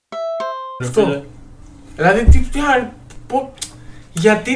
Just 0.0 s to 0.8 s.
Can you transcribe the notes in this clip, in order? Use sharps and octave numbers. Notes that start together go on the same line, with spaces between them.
E5
C5